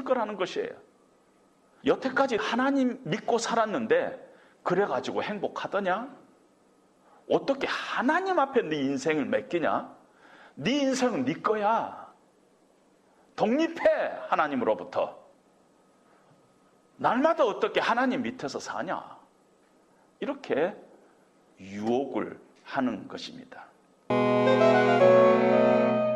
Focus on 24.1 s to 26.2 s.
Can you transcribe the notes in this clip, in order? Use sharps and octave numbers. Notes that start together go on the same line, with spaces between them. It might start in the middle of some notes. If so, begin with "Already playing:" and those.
Already playing: B2 G#3
C5
E5
F#5
F5
B2 F#3 A3 C#5
D#5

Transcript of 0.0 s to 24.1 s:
거라는 것이에요. 여태까지 하나님 믿고 살았는데 그래가지고 행복하더냐? 어떻게 하나님 앞에 네 인생을 맡기냐? 네 인생은 네 거야. 독립해 하나님으로부터. 날마다 어떻게 하나님 밑에서 사냐? 이렇게 유혹을 하는 것입니다.